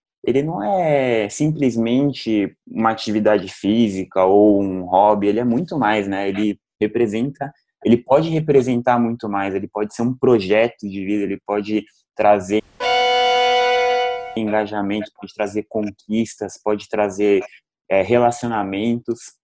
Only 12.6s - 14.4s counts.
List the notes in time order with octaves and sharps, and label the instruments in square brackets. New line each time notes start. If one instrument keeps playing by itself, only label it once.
[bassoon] B4 [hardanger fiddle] F5 F#5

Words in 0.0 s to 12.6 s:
ele não é simplesmente uma atividade física ou um hobby, ele é muito mais, né? Ele representa ele pode representar muito mais, ele pode ser um projeto de vida, ele pode trazer